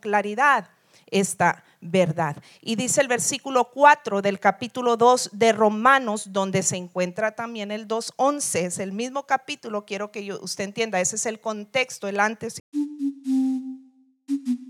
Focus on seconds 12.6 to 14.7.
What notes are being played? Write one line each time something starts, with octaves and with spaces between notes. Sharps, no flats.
D4
C#4
C4
C#4
B3